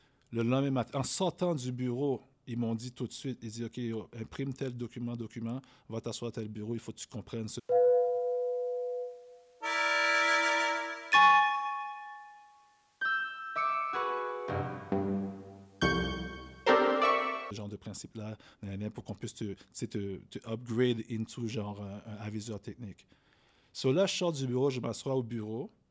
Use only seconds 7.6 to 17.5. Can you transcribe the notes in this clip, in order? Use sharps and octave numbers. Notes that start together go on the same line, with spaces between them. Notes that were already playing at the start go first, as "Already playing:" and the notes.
B4 F5
E4 A#4 D5
G#5 C#6 A6 D#7
E6 G6
E5 D6 E6 C#7
F#4 G#4 B4 C#6
F1 G2
G2
C2 F2 C#6 G6
C4 D4 G4 A4 A#4 C5
D5 E5 C#6